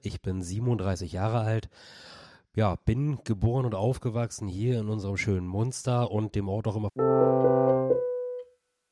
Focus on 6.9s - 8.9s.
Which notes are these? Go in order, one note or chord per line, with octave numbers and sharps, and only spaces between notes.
C3 A4
B4
B4
C5
B4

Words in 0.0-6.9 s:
Ich bin 37 Jahre alt ja, bin geboren und aufgewachsen hier in unserem schönen Munster und dem Ort auch immer